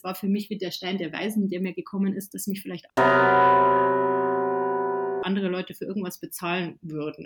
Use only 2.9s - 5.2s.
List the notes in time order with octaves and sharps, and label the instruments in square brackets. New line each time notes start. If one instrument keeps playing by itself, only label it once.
[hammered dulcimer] C3 F#3 B3 A#4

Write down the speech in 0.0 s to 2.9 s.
war für mich wie der Stein der Weisen, der mir gekommen ist, dass mich vielleicht